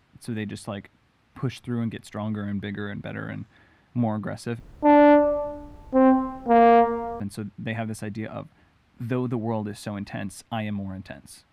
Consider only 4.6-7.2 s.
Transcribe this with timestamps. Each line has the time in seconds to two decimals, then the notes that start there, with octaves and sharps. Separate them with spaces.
4.84 D4
5.94 C4
6.48 A#3